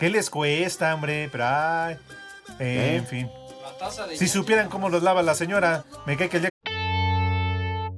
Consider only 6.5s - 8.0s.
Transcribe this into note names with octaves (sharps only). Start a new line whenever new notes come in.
F#2 A4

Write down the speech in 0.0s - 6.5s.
¿Qué les cuesta, hombre? Pero, ay. Eh, ¿Eh? En fin. La taza de Si supieran cómo los lava la señora, me cae que el día